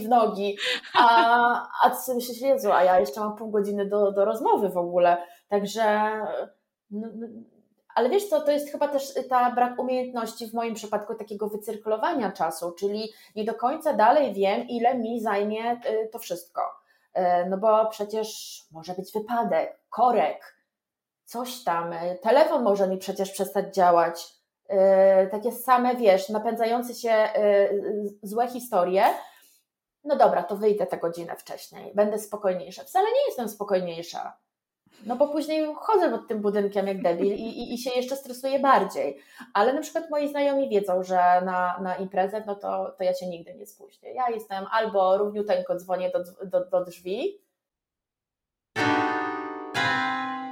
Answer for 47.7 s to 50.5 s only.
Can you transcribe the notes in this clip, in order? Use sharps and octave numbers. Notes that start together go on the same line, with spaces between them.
B3 D4 D#4 F#4 G4 A4
C4 B4 F5 G#5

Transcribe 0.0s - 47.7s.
w nogi, a, a ty sobie myślisz, Jezu, a ja jeszcze mam pół godziny do, do rozmowy w ogóle, także no, ale wiesz co, to jest chyba też ta brak umiejętności w moim przypadku takiego wycyrkulowania czasu, czyli nie do końca dalej wiem, ile mi zajmie y, to wszystko. Y, no bo przecież może być wypadek, korek, coś tam, y, telefon może mi przecież przestać działać, takie same, wiesz, napędzające się y, złe historie, no dobra, to wyjdę tę godzinę wcześniej, będę spokojniejsza. Wcale nie jestem spokojniejsza. No bo później chodzę pod tym budynkiem jak debil i, i, i się jeszcze stresuję bardziej. Ale na przykład moi znajomi wiedzą, że na, na imprezę, no to, to ja się nigdy nie spóźnię. Ja jestem albo równiuteńko dzwonię do, do, do drzwi